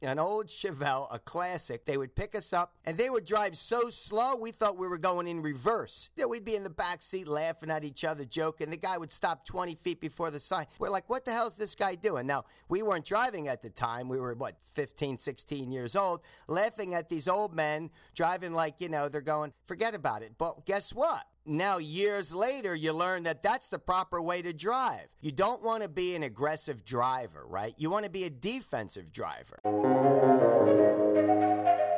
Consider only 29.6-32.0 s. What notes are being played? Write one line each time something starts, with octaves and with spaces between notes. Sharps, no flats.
G#2 F#5
G#5
C3
F#5
C3
C#3 F5
D#5
C3
F5
A#2 D#5
C#5
G#2
C#5
G#2 D#5
G#2
D#5
F#5
F#5
F5
D#5